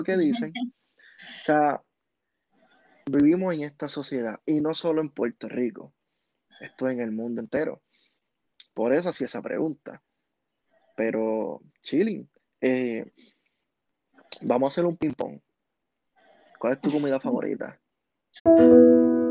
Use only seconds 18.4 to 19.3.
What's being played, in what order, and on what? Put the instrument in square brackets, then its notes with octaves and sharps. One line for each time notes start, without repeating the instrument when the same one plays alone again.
[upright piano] E4
B3
B3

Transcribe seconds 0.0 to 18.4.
que dicen. O sea, vivimos en esta sociedad, y no solo en Puerto Rico, esto en el mundo entero. Por eso hacía esa pregunta. Pero, chilling. eh, vamos a hacer un ping-pong. ¿Cuál es tu comida favorita?